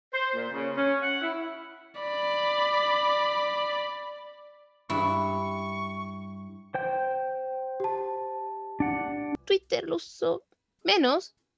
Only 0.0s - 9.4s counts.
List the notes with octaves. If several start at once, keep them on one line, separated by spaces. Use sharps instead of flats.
C5
A#2
C#3
C#4
F#5
E4
D5 B5
G2 E4 C#6
C5 G5 G6
G4 A5
D4 F#5